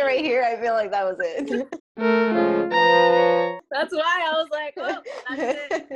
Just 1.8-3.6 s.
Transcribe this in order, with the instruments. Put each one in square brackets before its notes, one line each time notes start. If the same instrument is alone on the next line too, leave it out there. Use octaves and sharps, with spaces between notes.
[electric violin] A3 A#4
[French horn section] C#3 F3 G#3 [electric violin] F4
[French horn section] F3 B4 [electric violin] A#5
[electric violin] C#5 A#5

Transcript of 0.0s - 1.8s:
right here? I feel like that was it.